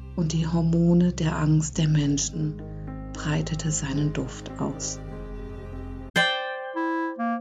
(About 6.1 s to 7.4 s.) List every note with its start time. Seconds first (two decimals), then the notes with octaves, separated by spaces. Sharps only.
6.16 C5 D5 G5
6.76 E4
7.18 A#3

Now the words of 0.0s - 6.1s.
und die Hormone der Angst der Menschen breitete seinen Duft aus.